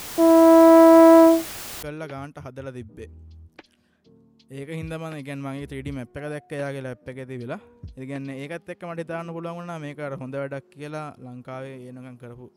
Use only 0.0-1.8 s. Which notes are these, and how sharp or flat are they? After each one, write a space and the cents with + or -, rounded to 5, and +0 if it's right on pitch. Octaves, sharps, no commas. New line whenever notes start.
E4 -5